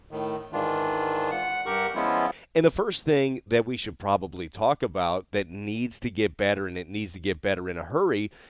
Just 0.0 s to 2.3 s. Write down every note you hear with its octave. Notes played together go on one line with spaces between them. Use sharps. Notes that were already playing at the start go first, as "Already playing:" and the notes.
A2 D#3
G#2 D#3 E3 D4 F4
F#5
G2 G4 A#4 F#5 C#6
F3 G#3 B3 C#4 E4 F4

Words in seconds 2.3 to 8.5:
And the first thing that we should probably talk about that needs to get better and it needs to get better in a hurry